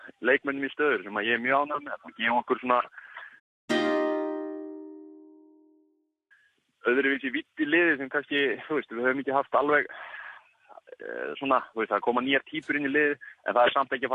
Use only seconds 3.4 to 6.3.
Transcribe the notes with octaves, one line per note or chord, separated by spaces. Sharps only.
D#4 F4 G4 D#5